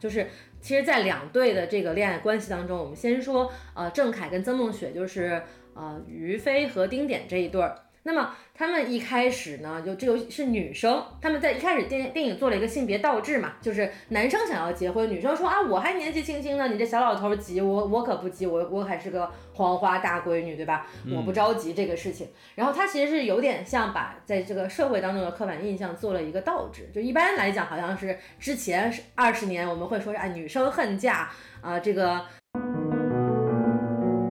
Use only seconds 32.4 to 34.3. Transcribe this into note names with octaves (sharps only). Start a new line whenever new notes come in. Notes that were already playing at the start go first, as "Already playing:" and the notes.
B3
D#3
B3
B2
A3
A#2
B3
A#2
F#3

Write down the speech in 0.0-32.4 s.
就是其实，在两对的这个恋爱关系当中，我们先说呃郑恺跟曾梦雪，就是呃于飞和丁点这一对儿。那么他们一开始呢，就这个是女生，他们在一开始电电影做了一个性别倒置嘛，就是男生想要结婚，女生说啊，我还年纪轻轻呢，你这小老头急，我我可不急，我我还是个黄花大闺女，对吧？我不着急这个事情。然后他其实是有点像把在这个社会当中的刻板印象做了一个倒置，就一般来讲，好像是之前二十年我们会说啊，女生恨嫁啊，这个。